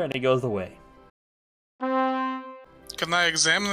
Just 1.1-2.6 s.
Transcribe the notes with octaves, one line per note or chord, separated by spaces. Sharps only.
C4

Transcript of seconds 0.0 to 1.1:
and it goes away.